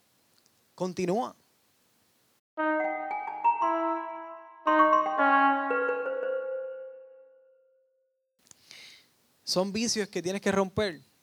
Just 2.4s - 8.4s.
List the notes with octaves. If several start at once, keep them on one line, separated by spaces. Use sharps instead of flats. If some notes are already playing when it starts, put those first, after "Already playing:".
D#4
F#5
G5
G#5
A5
A#5
E4 C6
D#4 C6
C#6
C6
G5
C#4 D#5
B4
B4
C5
C5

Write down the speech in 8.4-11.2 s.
Son vicios que tienes que romper.